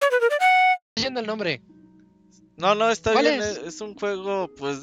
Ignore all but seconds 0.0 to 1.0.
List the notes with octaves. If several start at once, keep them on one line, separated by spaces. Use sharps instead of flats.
C#5
B4
A#4
D5
F#5